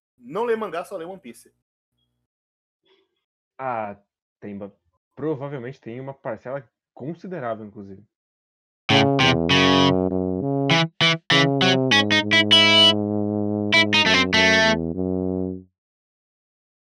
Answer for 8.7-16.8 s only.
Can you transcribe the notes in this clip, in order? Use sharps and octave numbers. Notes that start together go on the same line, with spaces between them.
A2 C#3
E2 C3
F#2 C#3
F#2
C#3
E3
E3
C#3 E3
C3 F#3
G#2 C#4
D#4
G#2
E4
E4
G#2 E4
D#4
F#2 A3
C4
F#2 A3
E2
F#2